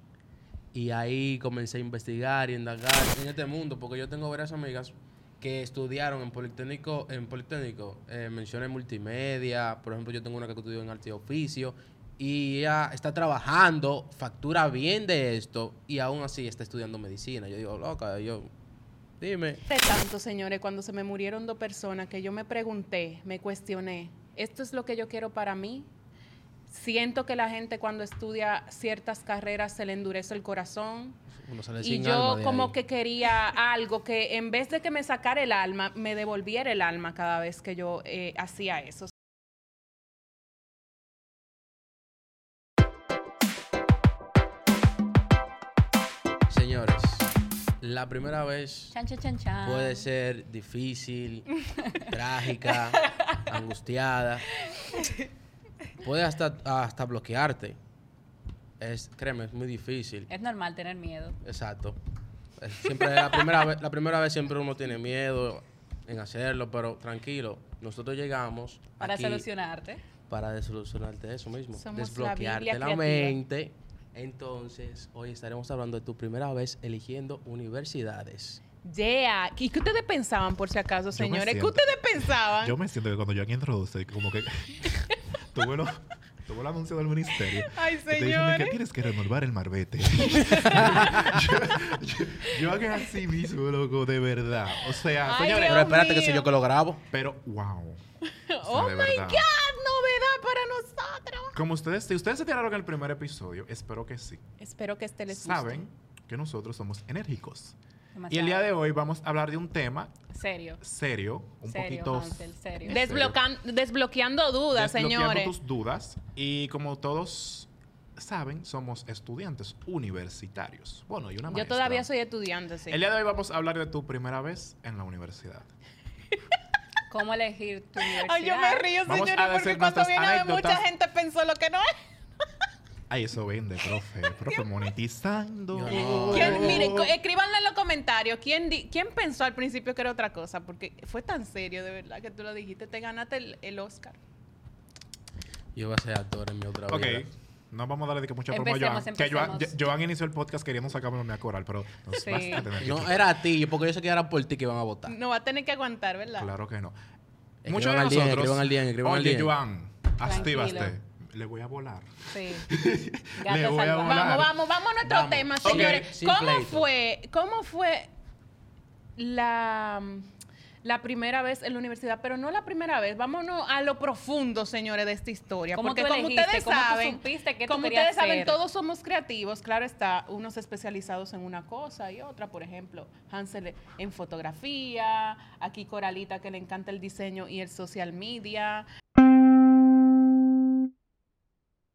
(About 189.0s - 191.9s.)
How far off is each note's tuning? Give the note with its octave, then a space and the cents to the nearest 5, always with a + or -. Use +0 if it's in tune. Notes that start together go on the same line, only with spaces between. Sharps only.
C4 -10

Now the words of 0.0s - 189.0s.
Y ahí comencé a investigar y indagar en este mundo, porque yo tengo varias amigas que estudiaron en Politécnico, en Politécnico, eh, mencioné multimedia, por ejemplo, yo tengo una que estudió en arte y oficio, y ella está trabajando, factura bien de esto, y aún así está estudiando medicina. Yo digo, loca, yo, dime. De tanto, señores, cuando se me murieron dos personas, que yo me pregunté, me cuestioné, ¿esto es lo que yo quiero para mí? Siento que la gente cuando estudia ciertas carreras se le endurece el corazón. Uno sale Y sin yo como ahí. que quería algo que en vez de que me sacara el alma, me devolviera el alma cada vez que yo eh, hacía eso. La primera vez Chan, chan, chan, chan. puede ser difícil, trágica, angustiada. Puede hasta, hasta bloquearte. Es, créeme, es muy difícil. Es normal tener miedo. Exacto. Siempre la primera vez, la primera vez siempre uno tiene miedo en hacerlo, pero tranquilo. Nosotros llegamos Para aquí solucionarte. para desolucionarte eso mismo, Somos desbloquearte la, mente. Entonces, hoy estaremos hablando de tu primera vez eligiendo universidades. Yeah. ¿Y qué ustedes pensaban, por si acaso, señores? ¿Qué ustedes pensaban? Yo me siento que cuando yo aquí introduce, como que tuvo, lo- tuvo el anuncio del ministerio. Ay, que te dicen de señores. que tienes que renovar el marbete. yo, yo, yo hago así mismo, loco, de verdad. O sea, Ay, señores, Pero Dios espérate que mío. soy yo que lo grabo. pero wow. oh my verdad. God, novedad para nosotros. Como ustedes, si ustedes se tiraron el primer episodio, espero que sí. Espero que este les guste. Saben que nosotros somos enérgicos. Y el día de hoy vamos a hablar de un tema Serio. serio, un Serio, poquito Hansel, serio. Desblocan- desbloqueando dudas, desbloqueando señores. tus dudas. Y como todos saben, somos estudiantes universitarios. Bueno, y una Yo maestra. todavía soy estudiante, sí. El día de hoy vamos a hablar de tu primera vez en la universidad. ¿Cómo elegir tu universidad? Ay, yo me río, Vamos señores, a porque cuando viene a ver, mucha gente pensó lo que no es. Ay, eso vende, profe. Profe, monetizando. No. ¿Quién- miren, escríbanlo en los comentarios. ¿Quién, di- ¿Quién pensó al principio que era otra cosa? Porque fue tan serio, de verdad, que tú lo dijiste. Te ganaste el, el Oscar. Yo voy a ser actor en mi otra Ok. vida. No vamos a darle de que mucha promo a Empecemos, Joan. Que Joan, empecemos. Joan inició el podcast queriendo sacarme a coral, pero nos Sí. vas a tener que No, era a ti, porque yo sé que era por ti que iban a votar. No va a tener que aguantar, ¿verdad? Claro que no. Escriban Muchos de día, nosotros. escriban al día, escriban al Oye, día. Joan, activaste. Le voy a volar. Sí. Le voy a volar. Vamos, vamos, vamos a nuestro Vamos. tema, señores. sin ¿Cómo fue, ¿Cómo fue la, la primera vez en la universidad? Pero no la primera vez. Vámonos a lo profundo, señores, de esta historia. ¿Cómo Porque tú como elegiste? ustedes ¿Cómo tú saben, supiste como ustedes saben, todos somos creativos. Claro está, unos especializados en una cosa y otra. Por ejemplo, Hansel en fotografía. Aquí Coralita, que le encanta el diseño y el social media.